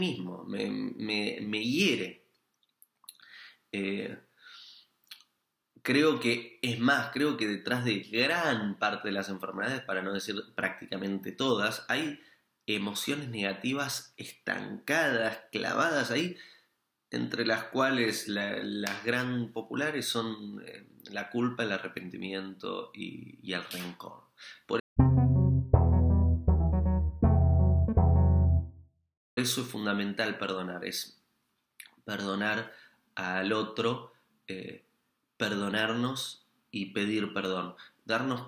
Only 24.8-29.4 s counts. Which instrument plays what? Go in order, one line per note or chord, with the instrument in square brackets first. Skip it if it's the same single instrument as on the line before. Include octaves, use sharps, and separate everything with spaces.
[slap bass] E2 C3 C4
B3
F#3
E2 B2 E3
F#3
G3
D#2 F#3
E3
F#3
F#3
E2 C3 A3
F#3
A3
E2 G3
C3
F#3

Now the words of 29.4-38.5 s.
eso es fundamental perdonar, es perdonar al otro, eh, perdonarnos y pedir perdón, darnos